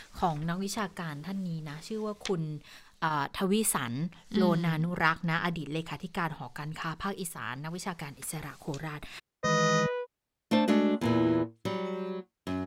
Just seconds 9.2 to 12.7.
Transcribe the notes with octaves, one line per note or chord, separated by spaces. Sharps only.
D#3 E3 G#3 B4 D#5
A3 D4 C5 A5
G#3 A3 D4 F#4
E2 A#2 E3
F#3 G3
F#2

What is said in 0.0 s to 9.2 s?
ของนักวิชาการท่านนี้นะ ชื่อว่าคุณทวิสันโลนานุรักษ์นะ อดีตเลขาธิการหอการค้าภาคอีสาน นักวิชาการอิสระโคราช